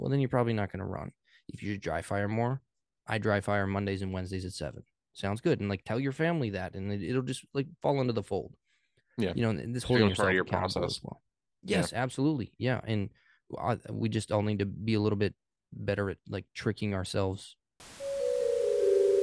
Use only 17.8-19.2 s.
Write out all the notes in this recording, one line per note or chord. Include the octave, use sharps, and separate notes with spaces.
C#5
B4
A#4
G#4
G4